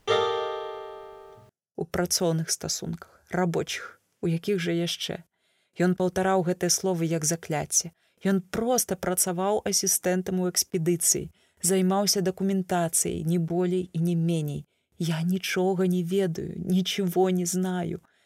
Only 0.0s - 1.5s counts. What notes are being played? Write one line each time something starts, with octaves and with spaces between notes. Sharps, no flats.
G4 A4 A#4 D#5 F5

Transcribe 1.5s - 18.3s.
У працоўных стасунках, рабочых, у якіх жа яшчэ. Ён паўтараў гэтыя словы як закляцце. Ён проста працаваў асістэнтам у экспедыцыі, займаўся дакументацыяй не болей і не меней, Я нічога не ведаю, нічого не знаю.